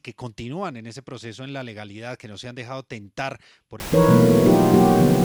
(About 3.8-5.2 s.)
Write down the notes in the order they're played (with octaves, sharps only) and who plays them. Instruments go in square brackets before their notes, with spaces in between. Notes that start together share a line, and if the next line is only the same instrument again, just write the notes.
[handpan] E3 F3 D#4 A#4 B4 C#5
B2 E3 F#3 A3 A#3
F#3 B3 D#4 F4 G4
F#3 A#3 F#4 G4
D3 F3 B3